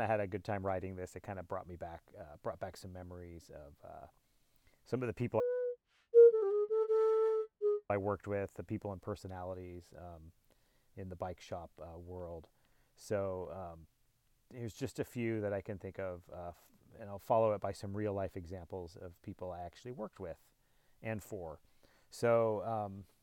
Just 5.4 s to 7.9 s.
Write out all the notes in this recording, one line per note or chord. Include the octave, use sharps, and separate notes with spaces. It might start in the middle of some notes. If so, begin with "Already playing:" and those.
Already playing: B4
A#4
A4
G4
G#4
A4
A4
G#4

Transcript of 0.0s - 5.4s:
of had a good time writing this. It kind of brought me back, uh, brought back some memories of uh, some of the people